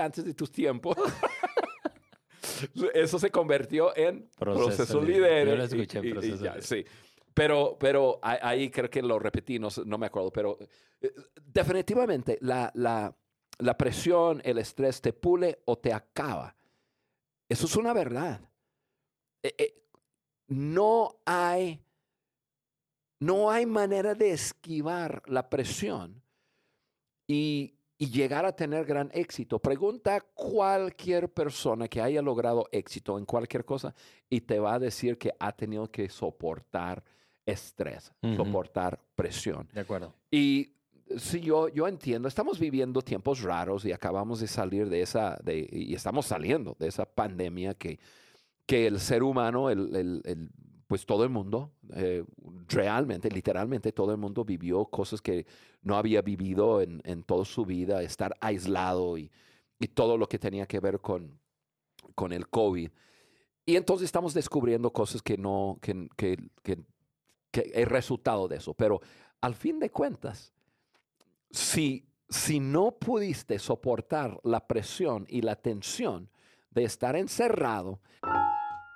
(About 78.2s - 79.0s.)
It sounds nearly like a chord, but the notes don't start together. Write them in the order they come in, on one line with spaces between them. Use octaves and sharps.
E6 A5 F6 G#5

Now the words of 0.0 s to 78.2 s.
antes de tus tiempos. eso se convirtió en Proceso proceso, líder. líder. Yo lo escuché, Y- y- y proceso ya, líder. Sí. Pero, pero ahí- creo que lo repetí, no, no me acuerdo, pero eh, definitivamente la, la, la presión, el estrés te pule o te acaba. Eso es una verdad. Eh, eh, no hay, no hay manera de esquivar la presión y, y llegar a tener gran éxito. Pregunta a cualquier persona que haya logrado éxito en cualquier cosa y te va a decir que ha tenido que soportar estrés, soportar presión. De acuerdo. Y sí, yo, yo entiendo, estamos viviendo tiempos raros y acabamos de salir de esa, de, y estamos saliendo de esa pandemia que, que el ser humano, el, el- el- pues todo el mundo, eh, realmente, literalmente todo el mundo vivió cosas que no había vivido en, en toda su vida, estar aislado y, y todo lo que tenía que ver con, con el COVID. Y entonces estamos descubriendo cosas que no, que, que, que, que es resultado de eso. Pero al fin de cuentas, si, si no pudiste soportar la presión y la tensión de estar encerrado,